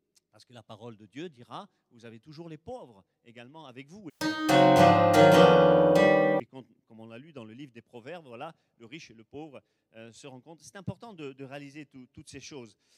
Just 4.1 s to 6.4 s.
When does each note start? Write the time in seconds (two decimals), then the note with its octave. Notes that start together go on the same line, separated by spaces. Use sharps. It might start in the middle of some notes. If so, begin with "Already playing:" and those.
4.21 D#4
4.49 C#3 F#3 C4 F#4
4.76 G#2 F3 C4 D4 D#5
5.13 D#3 F#3 F5 A#5
5.31 F2 D#3 B3 C#4 D4
5.95 G3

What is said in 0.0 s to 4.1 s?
Parce que la parole de Dieu dira, vous avez toujours les pauvres également avec vous.